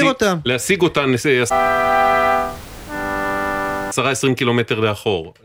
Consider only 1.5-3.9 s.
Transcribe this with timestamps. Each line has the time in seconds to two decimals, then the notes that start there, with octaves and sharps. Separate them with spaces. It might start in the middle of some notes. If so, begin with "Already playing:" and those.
Already playing: B3 G4 E5 G5
2.87 G3 B3 D4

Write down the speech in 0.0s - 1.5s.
להשיג אותן